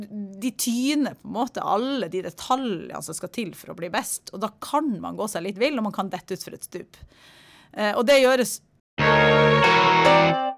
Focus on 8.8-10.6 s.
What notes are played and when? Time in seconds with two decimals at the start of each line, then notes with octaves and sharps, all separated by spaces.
8.99 D2 D#4 A#4 C#5
9.64 E3 F#4 B4 A#5
10.05 C4 D5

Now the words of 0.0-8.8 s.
de tyner på en måte alle de detaljene som skal til for å bli best. Og da kan man gå seg litt vill, og man kan dette utfor et stup. Og det gjøres